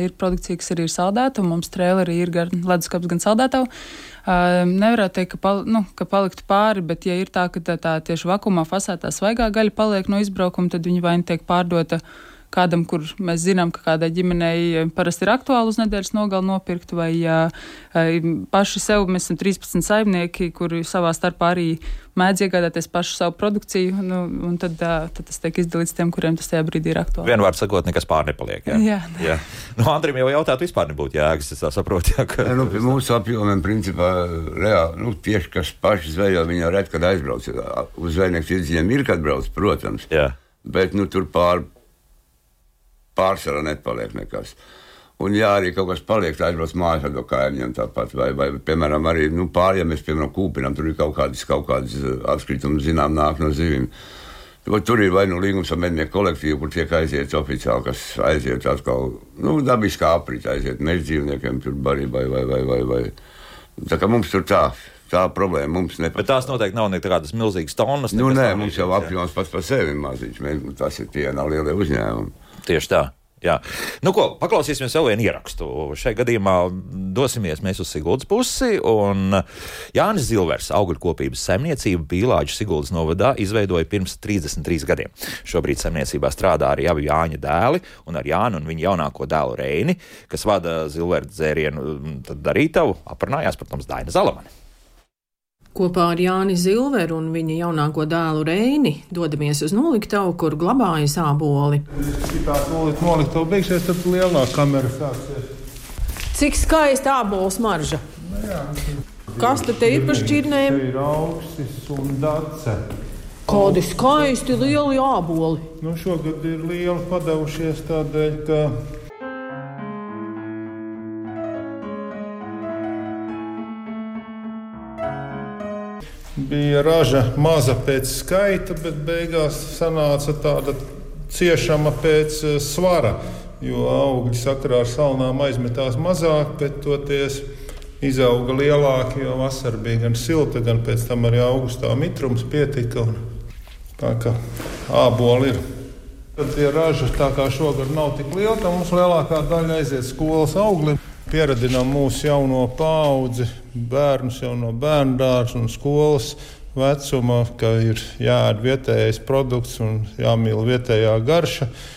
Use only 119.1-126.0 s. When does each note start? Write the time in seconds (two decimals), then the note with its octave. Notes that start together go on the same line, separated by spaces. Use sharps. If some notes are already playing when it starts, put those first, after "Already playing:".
Already playing: G#4 A4
119.21 C4
119.49 C#3
119.78 G#3
120.08 A2
120.36 A2
120.66 A2
120.95 A2
121.24 A2 F#5
121.36 E5
121.44 D#5
121.54 C#4 C#5
121.82 G#3 C#5
122.11 G#3 D#5
122.40 A2 F#5
122.62 E5
122.69 A2
122.84 F#5
122.99 A2
123.05 F#5
123.28 A3 G#5
123.57 A3
123.86 A3
124.15 A3
124.44 A3
124.73 C2
124.98 E5
125.03 C#3 F#5
125.31 G#3
125.60 G#3 D#5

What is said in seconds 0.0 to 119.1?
ir produkcija, kas arī ir saldēta. un Mums trēleri ir gan leduskapis, gan saldētava. Uh, nevarētu teikt, ka, pal, nu, ka paliktu pāri, bet, ja ir tā, ka tā, tā tieši vakumā fasētā svaigā gaļa paliek no izbraukuma, tad viņa vai nu tiek pārdota kādam, kur mēs zinām, ka kādai ģimenei parasti ir aktuāli uz nedēļas nogalu nopirkt, vai uh, paši sev mēs esam 13 saimnieki, kuri savā starpā arī mēdz iegādāties pašu savu produkciju, nu, un tad, uh, tad tas tiek izdalīts tiem, kuriem tas tajā brīdī ir aktuāli. Vienvārds sakot, nekas pār nepaliek. Jā, Jā. jā. Nu, Andrim jau jautāt, vispār nebūtu jēgas. Es saprotu, jā, ka Ja, nu, mūsu apjomiem, principā, reāli, nu, tieši kas paši zvejo, viņi jau redz, kad aizbrauc. Uz zvejnieku tirdziņiem ir, kad brauc, protams. Jā. Bet nu, tur pār, pārsvarā nepaliek nekas. Un, ja arī kaut kas paliek, tad aizbrauc mājās ar to kaimiņiem tāpat. Vai, vai piemēram, arī nu, pārējiem mēs, piemēram, kūpinām, tur ir kaut kādas, kaut kādas eh, atkritumi, zinām, nāk no zivīm. Tur ir vai nu līgums ar mednieku kolektīvu, kur tiek aiziet oficiāli, kas aiziet atkal, nu, dabiskā aprīt, aiziet meža dzīvniekiem, tur barībai vai, vai, vai, vai. Tā kā mums tur tā, tā problēma mums Bet nepastāv. tās noteikti nav nekādas milzīgas tonnas. Nu, nē, mums jau apjoms pats par sevi maziņš. Mēs, tas ir tie nav lielie uzņēmumi. Tieši tā. Jā. Nu, ko, paklausīsimies vēl vienu ierakstu. Šajā gadījumā dosimies mēs uz Siguldas pusi. Jānis Zilvers, augļkopības saimniecību Pīlāģa Siguldas novadā, izveidoja pirms 33 gadiem. Šobrīd saimniecībā strādā arī abi Jāņa dēli, un ar Jānu un viņa jaunāko dēlu Reini, kas vada Zilverta dzērienu darītavu, aprunājās, protams, Daina Zalamani. Kopā ar Jāni Zilveru un viņa jaunāko dēlu Reini dodamies uz noliktavu, kur glabājas āboli. Tā tūlīt nolikta beigsies, tad lielā kamera sāksies. Cik skaista ābolu smarža! Kas tad ir par šķirnēm? Ir augsts un dace. Kādi skaisti lieli āboli! Nu, šogad ir lieli padevušies tādēļ, ka